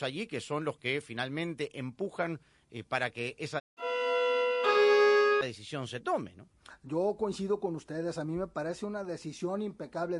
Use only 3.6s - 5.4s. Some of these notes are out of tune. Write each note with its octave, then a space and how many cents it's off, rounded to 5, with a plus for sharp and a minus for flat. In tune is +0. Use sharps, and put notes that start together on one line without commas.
B4 +0 F5 -35
G#4 -5 C#5 +0